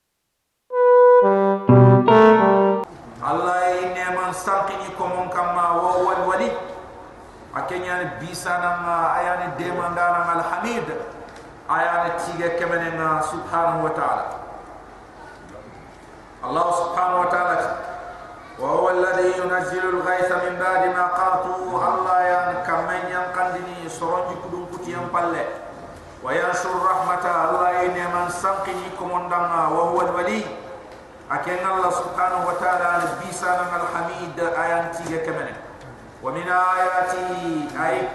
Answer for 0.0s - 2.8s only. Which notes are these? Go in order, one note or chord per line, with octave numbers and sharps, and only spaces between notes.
B4
G3
B2 G3
A3 A#4
G3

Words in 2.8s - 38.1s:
Allah ini man sangkini komong kama wa wal wali. Akenya ni bisana ma ayani demandana al hamid ayani tige kemene na subhanahu wa ta'ala. Allah subhanahu wa ta'ala. Wa huwa alladhi yunazzilu al-ghaytha min ba'di ma Allah yan kamen yan kandini soronji kudum kuti yang palle. Wa yansur rahmata. Allah ini man sangkini komondanga wa huwa al-wali aken Allah subhanahu wa ta'ala al-bisana al-hamid ayan tige kemene wa min ayati ay